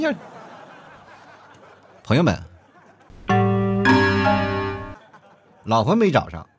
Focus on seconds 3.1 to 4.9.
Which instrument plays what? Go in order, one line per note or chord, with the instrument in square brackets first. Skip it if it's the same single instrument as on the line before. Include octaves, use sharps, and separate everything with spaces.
[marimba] A2 F#5 A6 [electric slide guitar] G3
[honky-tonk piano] G2 G#6 [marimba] C4 A#5
[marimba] D#5 G#5 F6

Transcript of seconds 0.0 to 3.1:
要朋友们，